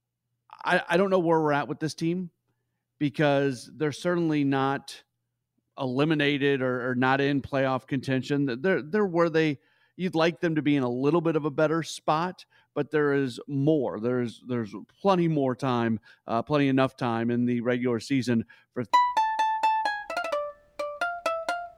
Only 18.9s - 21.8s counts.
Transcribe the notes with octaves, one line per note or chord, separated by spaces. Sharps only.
B5
A5
A5
A5
G#5
E5
F5
E5
D5
D5
F5
E5
F5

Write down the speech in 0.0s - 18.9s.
I, I don't know where we're at with this team because they're certainly not eliminated or, or, not in playoff contention. They're they're where they you'd like them to be in a little bit of a better spot, but there is more. There's there's plenty more time, uh, plenty enough time in the regular season for if